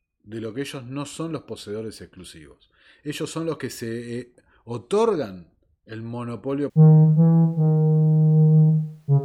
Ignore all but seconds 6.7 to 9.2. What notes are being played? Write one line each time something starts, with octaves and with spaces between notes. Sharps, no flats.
D#3
E3
D#3
C#3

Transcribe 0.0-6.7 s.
de lo que ellos no son los poseedores exclusivos. Ellos son los que se eh, otorgan el monopolio